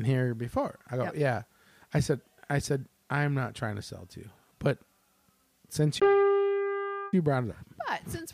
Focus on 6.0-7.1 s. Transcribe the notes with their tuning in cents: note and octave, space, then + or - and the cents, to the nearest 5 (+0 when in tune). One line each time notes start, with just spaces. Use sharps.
G4 +30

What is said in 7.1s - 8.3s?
you brought it up." But since